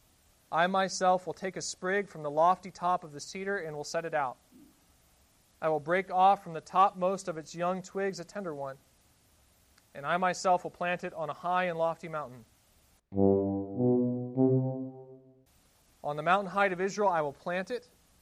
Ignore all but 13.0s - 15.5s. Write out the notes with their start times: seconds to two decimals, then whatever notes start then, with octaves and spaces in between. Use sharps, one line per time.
13.15 G2
13.76 B2
14.37 C3